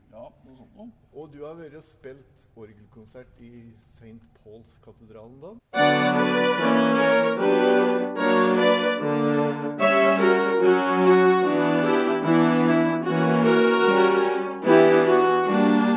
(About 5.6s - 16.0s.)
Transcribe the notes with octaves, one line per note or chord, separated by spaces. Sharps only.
D3 F#3 B3 D4 D5 F#5
B4 D5
E3 A#3 C#4
A#4 C#5
F#3 B3 D4 G4 B4
F#3 A#3 D4 A#4 C#5
B4 D5
D3 A#3 D4
G3 C#4 C#5 E5
F#4 A#4
F#3 C#4 F#4
F#4
E3 B3 D4
E4 G4
E3 B3 D4 E4
E4
E3 A#3 C#4 F#4
F#4 A#4
G3 C#4
E3 B3 D4 E4 G4
F#4
G3 A#3 D4